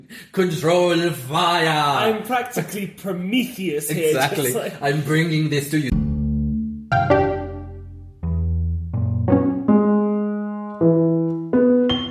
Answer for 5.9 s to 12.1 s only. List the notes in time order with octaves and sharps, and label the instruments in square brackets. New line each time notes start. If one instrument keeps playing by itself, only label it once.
[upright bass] D2
[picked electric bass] G2 C3 D#3 [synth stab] F5 G5
[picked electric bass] F1 [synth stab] D4 G4
[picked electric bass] E2
F#2 A#2
[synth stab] F#3 B3 C#4
[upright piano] G#3
E3
B3
G7